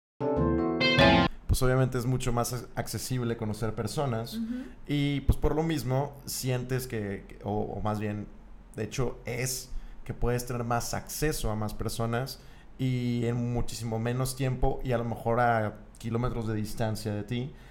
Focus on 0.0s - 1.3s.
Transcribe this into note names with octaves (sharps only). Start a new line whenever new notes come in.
C3 C#4 D4 A4
D2 E3 B3 C5
F#4 E5
D3 B3 C5
C2 F2 A2 F3 C4 C#5 E5 G#5